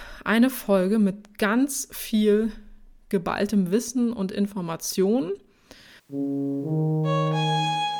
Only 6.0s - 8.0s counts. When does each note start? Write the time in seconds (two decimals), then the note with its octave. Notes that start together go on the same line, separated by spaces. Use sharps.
6.11 C#3
6.63 D#3
7.04 C#5
7.33 G#5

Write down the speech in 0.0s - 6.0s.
eine Folge mit ganz viel geballtem Wissen und Information.